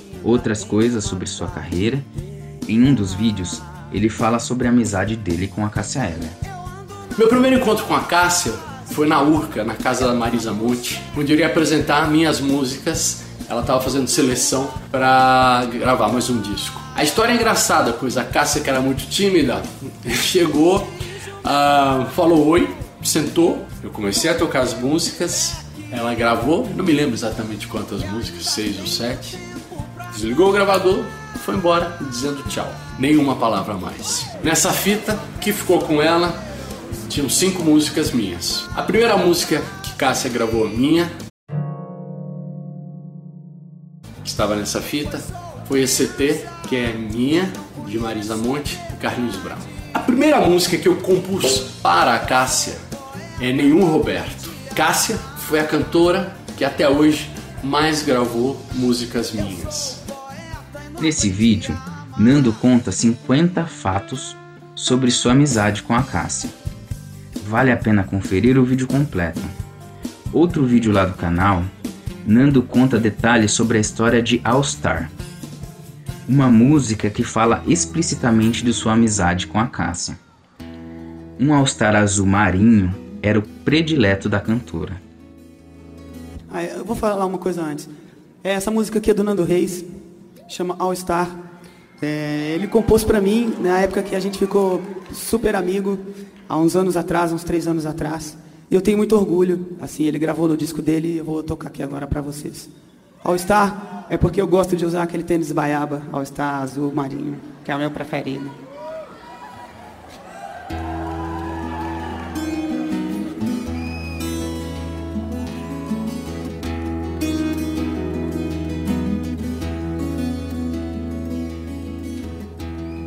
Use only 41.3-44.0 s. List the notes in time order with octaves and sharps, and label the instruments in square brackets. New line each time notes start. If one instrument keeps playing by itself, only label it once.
[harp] D3 D#3 F3 F#3 C#4